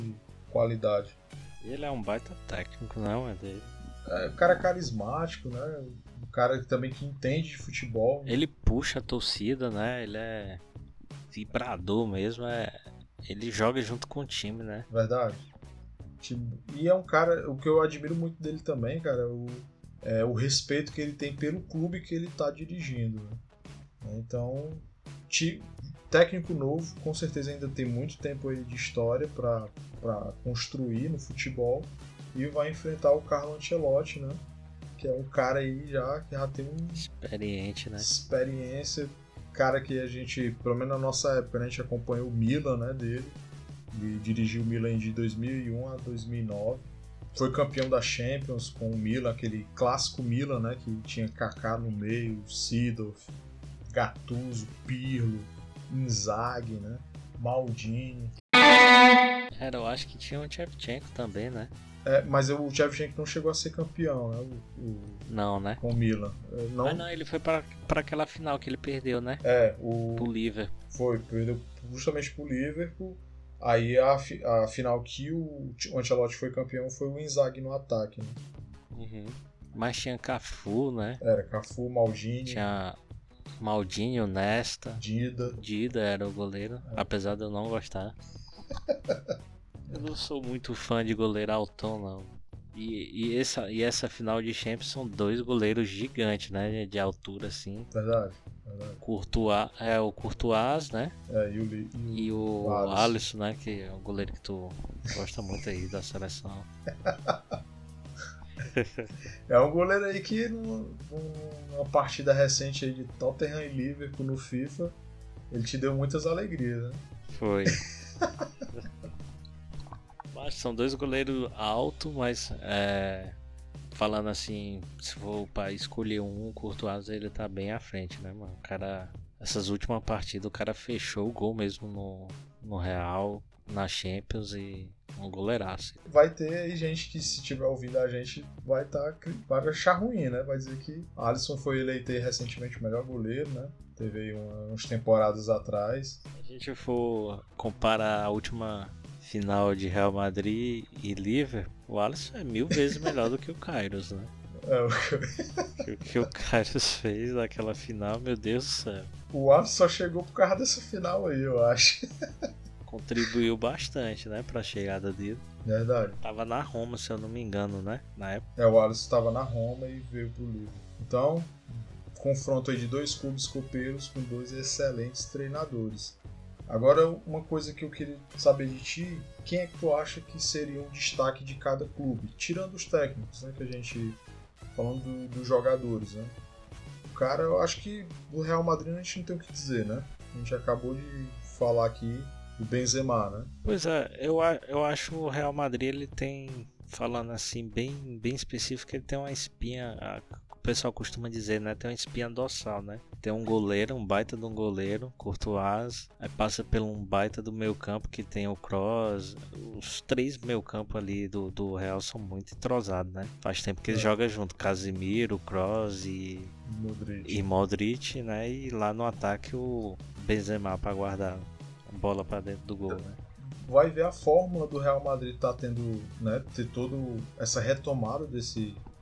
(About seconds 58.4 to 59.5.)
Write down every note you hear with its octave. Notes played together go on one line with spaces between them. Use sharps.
B3
D4
B3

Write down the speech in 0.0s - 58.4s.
De qualidade. Ele é um baita técnico, não é dele? É, o cara é carismático, né? Cara também que entende de futebol. Ele puxa a torcida, né? Ele é vibrador mesmo, é. Ele joga junto com o time, né? Verdade. E é um cara, o que eu admiro muito dele também, cara, o, é o respeito que ele tem pelo clube que ele tá dirigindo. Né? Então, técnico novo, com certeza ainda tem muito tempo aí de história para construir no futebol e vai enfrentar o Carlo Ancelotti, né? Que é um cara aí já que já tem um experiente, né? Experiência, cara que a gente, pelo menos na nossa época, né, a gente acompanhou o Milan, né, dele. Ele dirigiu o Milan de 2001 a 2009. Foi campeão da Champions com o Milan, aquele clássico Milan, né, que tinha Kaká no meio, Sidorf, Gattuso, Pirlo, Inzaghi, né? Maldini.